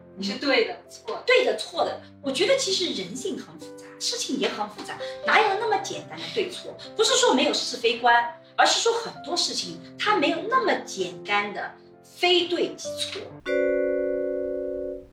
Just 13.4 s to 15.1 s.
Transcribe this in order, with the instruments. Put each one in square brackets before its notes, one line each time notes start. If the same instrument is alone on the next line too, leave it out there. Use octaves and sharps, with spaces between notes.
[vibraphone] C#4 F#4 B4 C5 D5